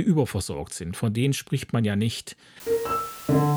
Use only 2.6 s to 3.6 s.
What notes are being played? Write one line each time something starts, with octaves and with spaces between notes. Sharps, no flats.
A#4
E6
D3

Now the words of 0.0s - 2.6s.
die überversorgt sind. Von denen spricht man ja nicht.